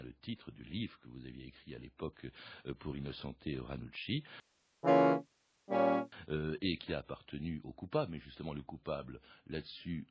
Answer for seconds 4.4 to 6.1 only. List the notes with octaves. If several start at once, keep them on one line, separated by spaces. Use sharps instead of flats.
C#3 E3 A#3 C#4 F4
A#2 G3 A#3 C#4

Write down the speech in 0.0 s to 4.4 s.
le titre du livre que vous aviez écrit à l'époque euh, pour innocenter Ranucci,